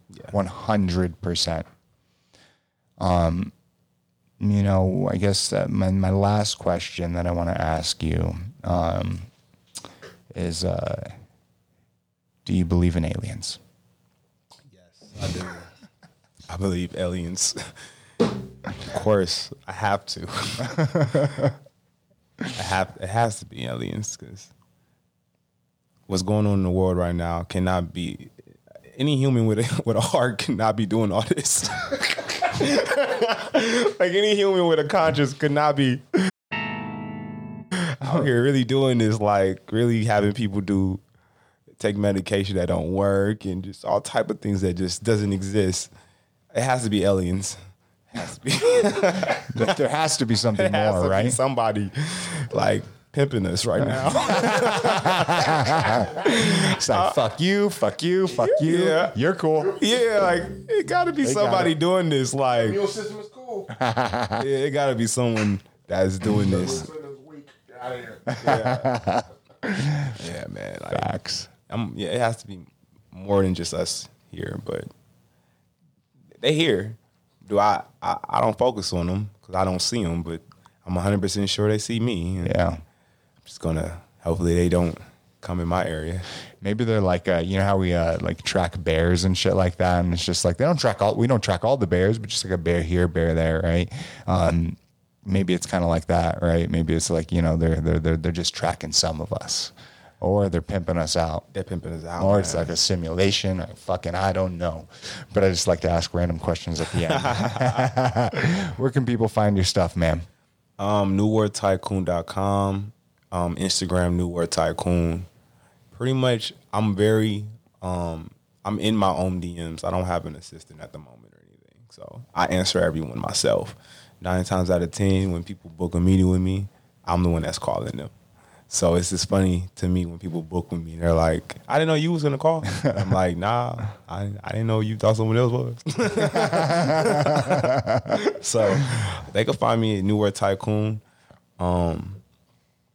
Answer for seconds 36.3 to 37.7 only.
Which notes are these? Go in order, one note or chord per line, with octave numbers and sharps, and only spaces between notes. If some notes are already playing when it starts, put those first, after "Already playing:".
D#2 G#2 B2 E4 A4 A#5